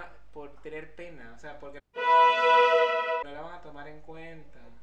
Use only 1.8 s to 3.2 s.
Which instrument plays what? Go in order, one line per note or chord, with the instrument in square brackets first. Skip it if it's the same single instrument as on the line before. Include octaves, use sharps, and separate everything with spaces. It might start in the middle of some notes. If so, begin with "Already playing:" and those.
[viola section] B4 E5